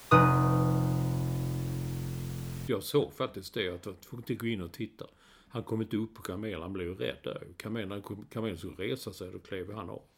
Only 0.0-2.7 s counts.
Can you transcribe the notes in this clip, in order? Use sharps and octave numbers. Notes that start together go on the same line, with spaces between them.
F1 D#4 B4 D#6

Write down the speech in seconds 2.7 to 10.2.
Jag såg faktiskt det. Att jag tvungen att gå in och titta. Han kom inte upp på kamelen. Han blev rädd där. Kamelen, kamelen skulle resa sig. Då klev han av.